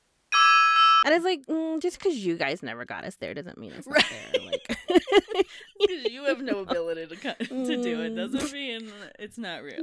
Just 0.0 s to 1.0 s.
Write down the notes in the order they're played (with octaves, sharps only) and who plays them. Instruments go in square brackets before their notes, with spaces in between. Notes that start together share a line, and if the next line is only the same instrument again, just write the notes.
[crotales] D6 E6 G#6 D#7
E6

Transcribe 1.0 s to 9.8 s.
And it's like, mm, just because you guys never got us there doesn't mean it's not Right. there. Like, you have no ability to to do it Mm. doesn't mean it's not real.